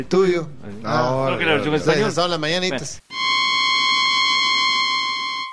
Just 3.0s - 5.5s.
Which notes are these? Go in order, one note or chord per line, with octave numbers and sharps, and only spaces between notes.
C6 C#6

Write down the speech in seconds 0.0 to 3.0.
Tuyo. Ah, Creo que la versión en Sí, español. son las mañanitas.